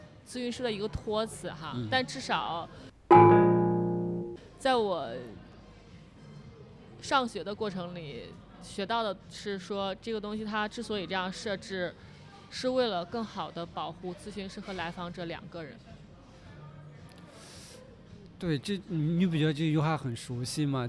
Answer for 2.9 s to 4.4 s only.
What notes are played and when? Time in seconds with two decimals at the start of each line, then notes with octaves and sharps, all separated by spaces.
3.11 A1 F4 G#4 G#5
3.29 A#1 G#3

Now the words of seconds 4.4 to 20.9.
在我上学的过程里，学到的是说，这个东西它之所以这样设置，是为了更好的保护咨询师和来访者两个人。对，这你你不觉得这句话很熟悉吗？